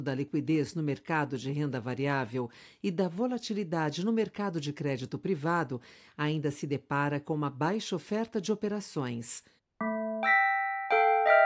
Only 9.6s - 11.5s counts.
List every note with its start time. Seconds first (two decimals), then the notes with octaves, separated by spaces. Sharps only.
9.81 A3
10.23 G5 E6 A#6 B6
10.91 A4 F5 G5
11.26 D#5 E5 G5 F6